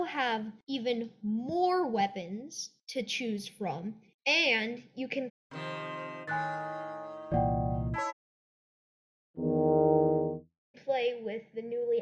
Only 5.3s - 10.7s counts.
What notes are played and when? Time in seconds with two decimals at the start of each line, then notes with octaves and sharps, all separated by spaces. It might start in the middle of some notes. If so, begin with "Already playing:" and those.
5.51 C3 D#3 F3
6.27 A2 D#3 G#5 F#6 A6
7.32 C2 A#2 E3 D5 F#5 G5
7.94 E4 C#5 A5 G#6
9.38 E2 D#3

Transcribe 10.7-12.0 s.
play with the newly